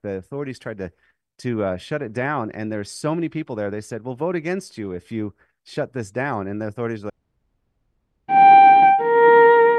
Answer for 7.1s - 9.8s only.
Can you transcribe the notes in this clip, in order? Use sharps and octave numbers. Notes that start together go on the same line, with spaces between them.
G5
A#4